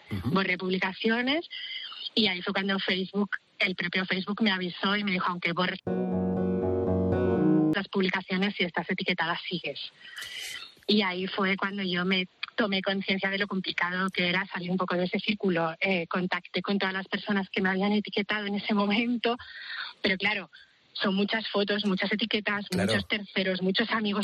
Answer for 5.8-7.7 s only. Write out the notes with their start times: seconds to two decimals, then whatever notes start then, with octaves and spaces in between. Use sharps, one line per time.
5.87 A#2 F#3
5.97 B2
6.07 A#2
6.12 F#2
6.37 F#3
6.62 F#2
6.87 F#2
7.12 B2 F#3
7.26 A#2
7.37 G#2 D#3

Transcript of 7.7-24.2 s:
las publicaciones, si estás etiquetada, sigues. Y ahí fue cuando yo me tomé conciencia de lo complicado que era salir un poco de ese círculo. Eh, contacté con todas las personas que me habían etiquetado en ese momento, pero claro, son muchas fotos, muchas etiquetas, Claro. muchos terceros, muchos amigos.